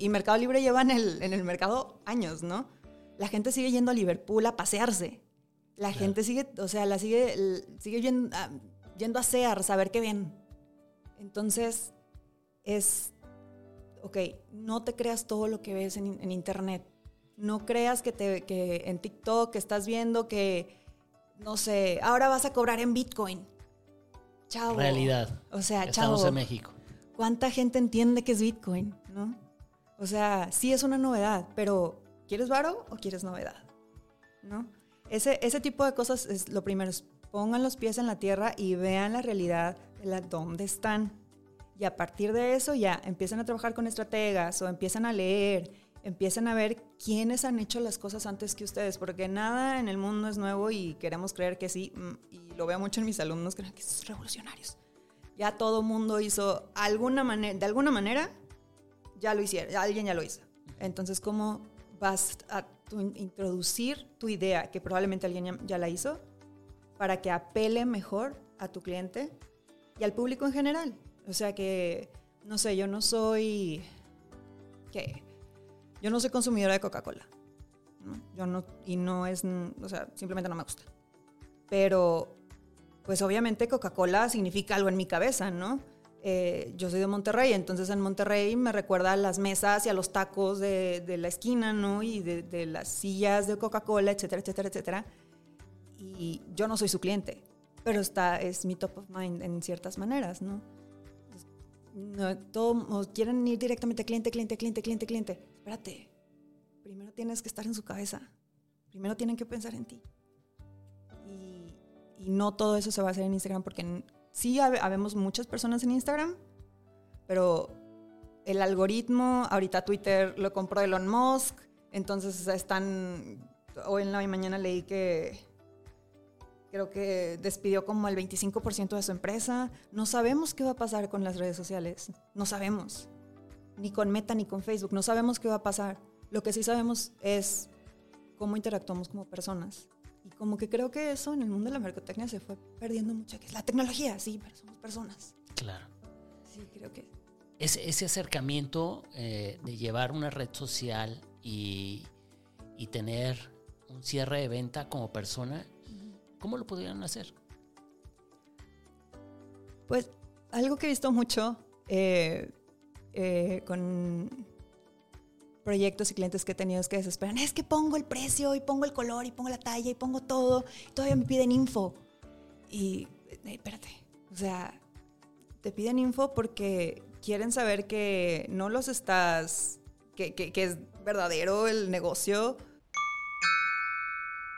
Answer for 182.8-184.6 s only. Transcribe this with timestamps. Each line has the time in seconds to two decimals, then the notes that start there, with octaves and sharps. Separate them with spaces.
182.94 D6 C#7
183.42 E6 F#6 G6 A6 C#7 D#7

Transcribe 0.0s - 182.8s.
Y Mercado Libre lleva en el, en el mercado años, ¿no? La gente sigue yendo a Liverpool a pasearse. La gente sigue, o sea, la sigue, sigue yendo, a, yendo a Sears a ver qué ven. Entonces, es, ok, no te creas todo lo que ves en, internet. No creas que, te, que en TikTok estás viendo que, no sé, ahora vas a cobrar en Bitcoin. Chao. Realidad. O sea, Estamos en México. ¿Cuánta gente entiende que es Bitcoin? ¿No? O sea, sí es una novedad, pero ¿quieres varo o quieres novedad? ¿No? Ese, ese tipo de cosas es lo primero, es pongan los pies en la tierra y vean la realidad de la, dónde están. Y a partir de eso ya empiezan a trabajar con estrategas o empiezan a leer, empiezan a ver quiénes han hecho las cosas antes que ustedes, porque nada en el mundo es nuevo y queremos creer que sí, mm, y lo veo mucho en mis alumnos, creen que son revolucionarios. Ya todo mundo hizo alguna manera, de alguna manera, ya lo hicieron, alguien ya lo hizo. Entonces, ¿cómo vas a introducir tu idea, que probablemente alguien ya la hizo, para que apele mejor a tu cliente y al público en general. O sea que, no sé, yo no soy, ¿qué? Yo no soy consumidora de Coca-Cola. Yo no, y no es, o sea, simplemente no me gusta. Pero, pues obviamente Coca-Cola significa algo en mi cabeza, ¿no? Eh, yo soy de Monterrey, entonces en Monterrey me recuerda a las mesas y a los tacos de, de la esquina, ¿no? Y de, de las sillas de Coca-Cola, etcétera, etcétera, etcétera y yo no soy su cliente, pero está, es mi top of mind en ciertas maneras, ¿no? no todos quieren ir directamente cliente, cliente, cliente, cliente, cliente. Espérate, primero tienes que estar en su cabeza, primero tienen que pensar en ti. Y, y no todo eso se va a hacer en Instagram porque sí habemos muchas personas en Instagram, pero el algoritmo, ahorita Twitter lo compró Elon Musk, entonces están, hoy en la mañana leí que creo que despidió como el 25% de su empresa. No sabemos qué va a pasar con las redes sociales, no sabemos. Ni con Meta ni con Facebook, no sabemos qué va a pasar. Lo que sí sabemos es cómo interactuamos como personas. Y como que creo que eso en el mundo de la mercotecnia se fue perdiendo mucho, que es la tecnología, sí, pero somos personas. Claro. Sí, creo que... Ese, ese acercamiento eh, de llevar una red social y, y tener un cierre de venta como persona ¿Cómo lo podrían hacer? Pues algo que he visto mucho eh, eh, con proyectos y clientes que he tenido es que desesperan, es que pongo el precio y pongo el color y pongo la talla y pongo todo, y todavía me piden info. Y eh, espérate, o sea, te piden info porque quieren saber que no los estás, que, es verdadero el negocio,